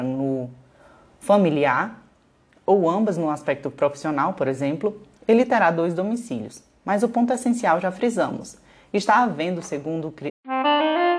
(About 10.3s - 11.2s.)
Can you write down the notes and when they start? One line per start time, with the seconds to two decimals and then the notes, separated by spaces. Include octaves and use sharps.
10.47 C4
10.64 D4
10.80 D#4
10.96 F4